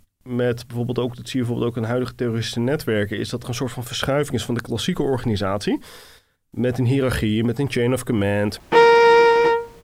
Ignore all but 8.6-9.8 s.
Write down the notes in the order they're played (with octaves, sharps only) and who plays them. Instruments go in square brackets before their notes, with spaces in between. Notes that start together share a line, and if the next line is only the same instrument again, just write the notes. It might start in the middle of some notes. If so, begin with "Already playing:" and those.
[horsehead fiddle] A#4